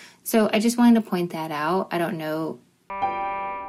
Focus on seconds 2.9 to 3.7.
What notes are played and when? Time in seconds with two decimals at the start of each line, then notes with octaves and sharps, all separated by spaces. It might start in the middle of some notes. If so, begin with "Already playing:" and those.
Already playing: G3
3.02 G5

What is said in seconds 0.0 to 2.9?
So I just wanted to point that out. I don't know